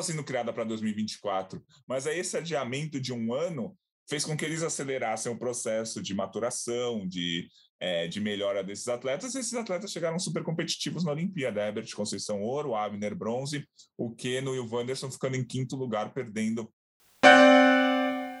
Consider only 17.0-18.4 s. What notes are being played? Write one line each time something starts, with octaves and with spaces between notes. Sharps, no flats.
C4 D5 F#5 G6